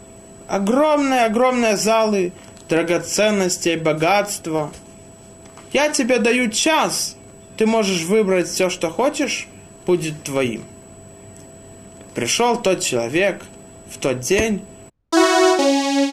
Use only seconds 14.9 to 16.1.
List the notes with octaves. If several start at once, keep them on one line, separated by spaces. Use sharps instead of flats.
E4 F#4
C#4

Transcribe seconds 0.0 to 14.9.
огромные-огромные залы, драгоценностей, богатства. Я тебе даю час, ты можешь выбрать все, что хочешь, будет твоим. Пришел тот человек тот день